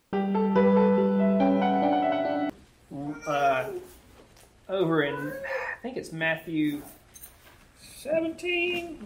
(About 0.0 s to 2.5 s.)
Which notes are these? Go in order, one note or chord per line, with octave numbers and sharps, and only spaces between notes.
G3 G4
A4
G3 B4
A4
G3
E5
C#4 G5
F#5
D4 G5
F#5
E5
F#5
D4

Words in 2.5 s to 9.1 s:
do. Uh, over in, I think it's Matthew 17.